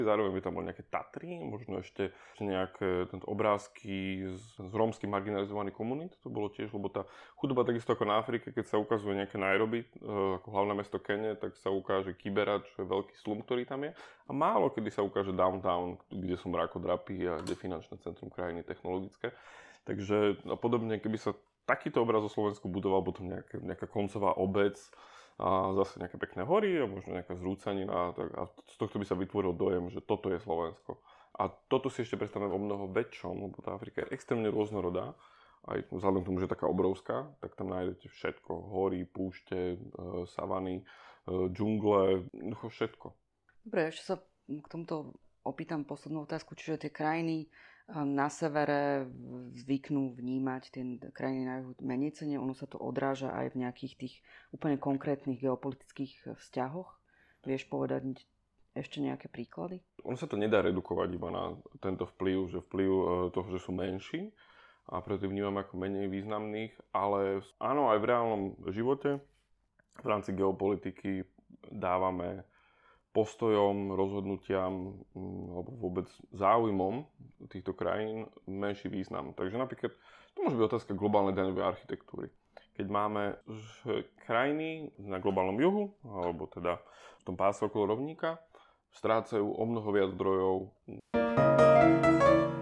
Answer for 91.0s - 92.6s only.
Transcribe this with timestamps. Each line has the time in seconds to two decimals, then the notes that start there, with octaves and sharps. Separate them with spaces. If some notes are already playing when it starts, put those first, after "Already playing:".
91.14 A#3 D5
91.37 C#3 D#5
91.58 A#3 D#5
91.75 F5
91.81 E3 E5
92.03 E3 E5
92.20 C#5
92.26 E3 D5